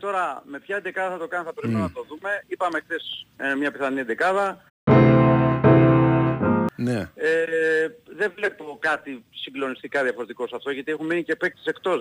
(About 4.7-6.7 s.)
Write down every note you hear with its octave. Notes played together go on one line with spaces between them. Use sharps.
D2 C3 E3 A3 C4
D2 C3 E3 A3 C4
G#2 F3 A#3